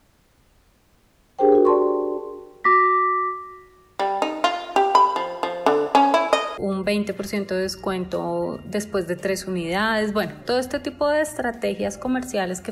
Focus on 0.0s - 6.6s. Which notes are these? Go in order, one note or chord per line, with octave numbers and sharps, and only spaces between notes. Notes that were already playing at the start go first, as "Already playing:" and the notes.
D4 G4 G#4 A#4 C5 G5
F#4 A#4
D5 A5 C6 C#6
F#4 D6 A#6 B6
G3
D#4
F4
G4
B5
F3
F3
D3
C#4
E4
D#5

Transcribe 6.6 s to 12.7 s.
un 20% de descuento después de tres unidades. Bueno, todo este tipo de estrategias comerciales que